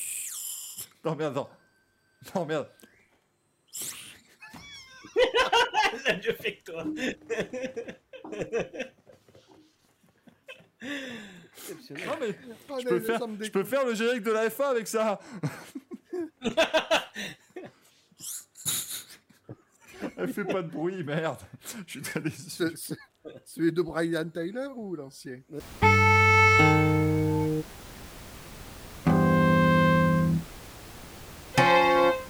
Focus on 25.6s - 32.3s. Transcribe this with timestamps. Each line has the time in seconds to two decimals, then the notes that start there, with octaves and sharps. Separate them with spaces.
25.83 G2 A4 A5 C#7
26.59 D#3
29.07 E2 G2 C5
31.58 F3 C#4 C5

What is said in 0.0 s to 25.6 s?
Non merde, non. Non merde. Il a mieux fait que toi. Non mais je peux, faire, hommes des- je peux faire le générique de la F1 avec ça. Elle fait pas de bruit, merde. Je suis très déçu. Ce- ce- Celui de Brian Tyler ou l'ancien?